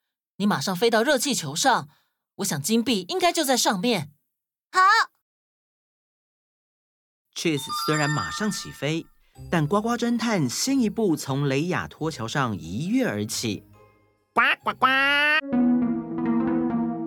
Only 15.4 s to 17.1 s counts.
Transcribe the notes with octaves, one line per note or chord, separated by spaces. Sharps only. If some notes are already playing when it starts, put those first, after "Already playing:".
Already playing: C#4
E3 B3
E3 A#3
E3
B3
A#3
E3 C4
B3
E3 A#3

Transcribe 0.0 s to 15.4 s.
你马上飞到热气球上，我想金币应该就在上面。好。Cheese 虽然马上起飞，但呱呱侦探先一步从雷亚托桥上一跃而起。呱呱呱！